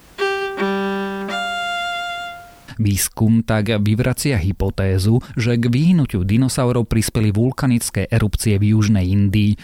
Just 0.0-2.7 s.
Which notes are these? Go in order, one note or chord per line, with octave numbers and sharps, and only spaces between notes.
G4
G3
F5